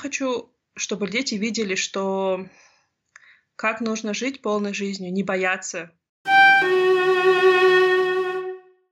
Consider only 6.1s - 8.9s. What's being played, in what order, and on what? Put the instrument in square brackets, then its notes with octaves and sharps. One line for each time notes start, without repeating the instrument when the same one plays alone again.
[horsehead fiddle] G5
F#4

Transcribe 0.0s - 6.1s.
хочу, чтобы дети видели, что как нужно жить полной жизнью, не бояться,